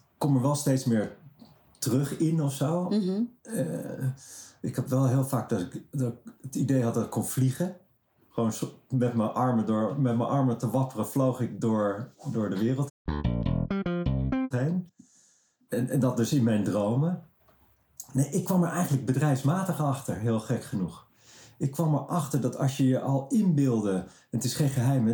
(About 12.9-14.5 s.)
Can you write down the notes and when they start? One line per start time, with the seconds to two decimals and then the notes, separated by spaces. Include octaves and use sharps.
13.08 D2
13.24 A#1
13.46 E1
13.70 G3
13.86 F3
14.06 C2
14.32 C4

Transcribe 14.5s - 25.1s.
heen. En, en dat dus in mijn dromen. Nee, ik kwam er eigenlijk bedrijfsmatig achter, heel gek genoeg ik kwam erachter dat als je je al inbeelde, het is geen geheim, hè?